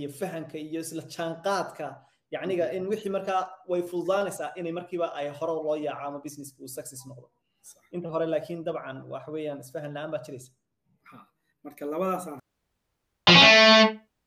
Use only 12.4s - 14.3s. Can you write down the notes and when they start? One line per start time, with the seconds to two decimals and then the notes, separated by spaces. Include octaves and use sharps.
13.28 F3
13.35 C#4
13.42 A3